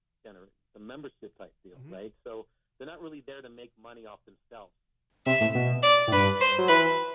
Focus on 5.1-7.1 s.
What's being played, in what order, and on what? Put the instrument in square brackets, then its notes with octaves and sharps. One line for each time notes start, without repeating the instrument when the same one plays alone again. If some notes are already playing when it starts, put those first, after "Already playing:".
[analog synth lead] C3 [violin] E5
[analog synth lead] A2
B2
[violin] D5
[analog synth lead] A2
[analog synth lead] G2 [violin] B4
[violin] C5
[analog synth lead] F#3
[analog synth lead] E3 [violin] B4